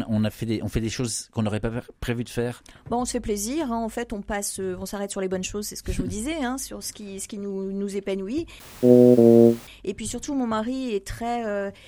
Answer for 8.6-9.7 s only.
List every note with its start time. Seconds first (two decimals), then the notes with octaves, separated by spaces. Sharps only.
8.83 B2
9.17 A#2